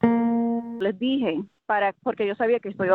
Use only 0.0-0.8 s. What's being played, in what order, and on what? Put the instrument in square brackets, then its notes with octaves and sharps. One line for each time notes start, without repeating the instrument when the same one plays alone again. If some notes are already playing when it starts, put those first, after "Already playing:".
[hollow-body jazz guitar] A#3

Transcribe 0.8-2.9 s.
les dije, para porque yo sabía que esto iba